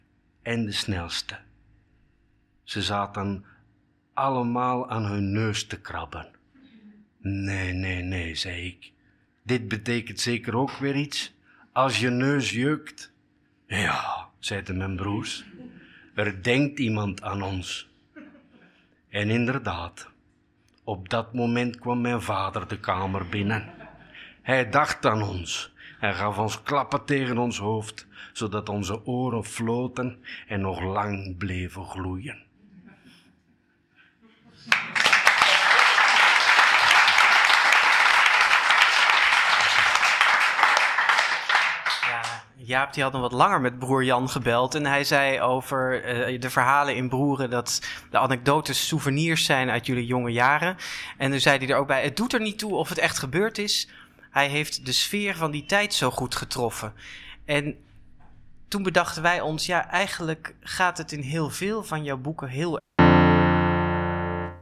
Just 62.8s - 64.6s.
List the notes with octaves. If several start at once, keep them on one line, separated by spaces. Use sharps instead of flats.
F2 D3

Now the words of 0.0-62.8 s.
en de snelste. Ze zaten allemaal aan hun neus te krabben. Nee, nee, nee, zei ik. Dit betekent zeker ook weer iets. Als je neus jeukt. Ja, zeiden mijn broers. Er denkt iemand aan ons. En inderdaad, op dat moment kwam mijn vader de kamer binnen. Hij dacht aan ons. Hij gaf ons klappen tegen ons hoofd, zodat onze oren floten en nog lang bleven gloeien. Ja, Jaap die had nog wat langer met broer Jan gebeld. En hij zei over eh, de verhalen in Broeren dat de anekdotes souvenirs zijn uit jullie jonge jaren. En toen zei hij er ook bij: Het doet er niet toe of het echt gebeurd is. Hij heeft de sfeer van die tijd zo goed getroffen. En toen bedachten wij ons, ja, eigenlijk gaat het in heel veel van jouw boeken heel